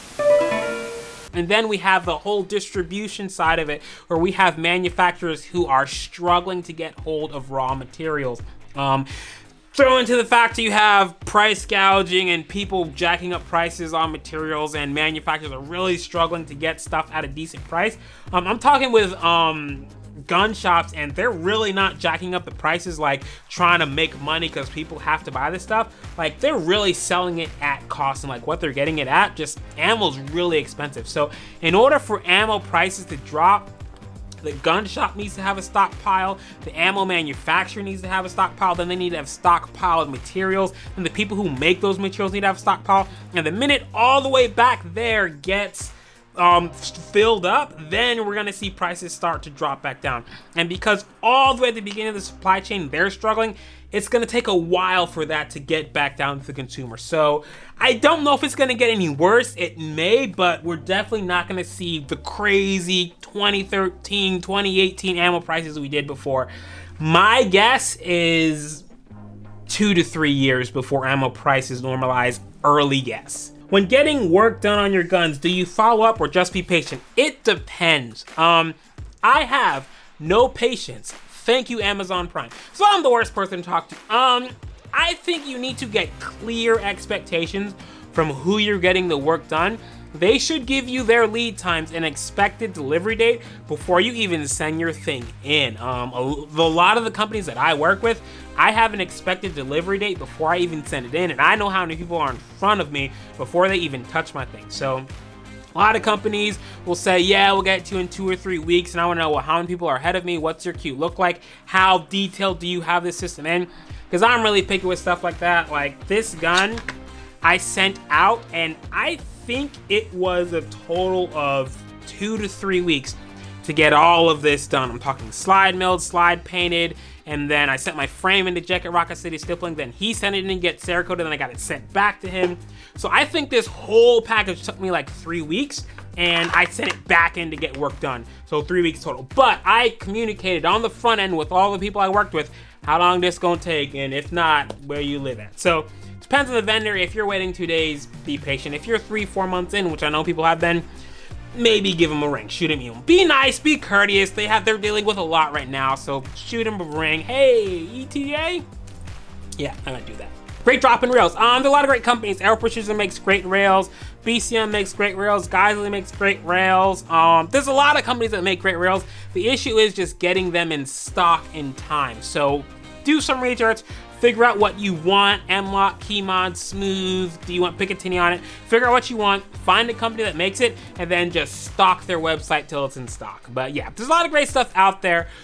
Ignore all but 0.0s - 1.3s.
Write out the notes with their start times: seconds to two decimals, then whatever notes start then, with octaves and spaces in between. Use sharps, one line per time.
0.19 D5
0.30 B4
0.40 E4
0.51 A3
0.62 A#4